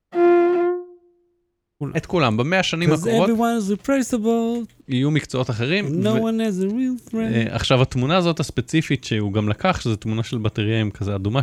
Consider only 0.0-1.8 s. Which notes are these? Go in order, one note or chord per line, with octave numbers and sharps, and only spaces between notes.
F4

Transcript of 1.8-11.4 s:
את כולם. במאה השנים הקרובות everyone is replaceable, יהיו מקצועות אחרים. no one has a real friend. אה, עכשיו התמונה הזאת הספציפית שהוא גם לקח, שזו תמונה של בטריה עם כזה אדומה